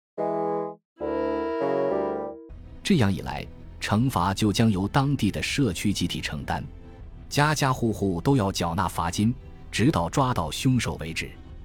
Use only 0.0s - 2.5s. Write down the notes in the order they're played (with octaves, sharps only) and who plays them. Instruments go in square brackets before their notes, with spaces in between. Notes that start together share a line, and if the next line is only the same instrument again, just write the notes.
[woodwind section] E3 G#3
[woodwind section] D2 [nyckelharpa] E4 A#4
[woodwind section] C#3 F#3
D2 G3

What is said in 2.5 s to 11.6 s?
这样一来，惩罚就将由当地的社区集体承担，家家户户都要缴纳罚金，直到抓到凶手为止。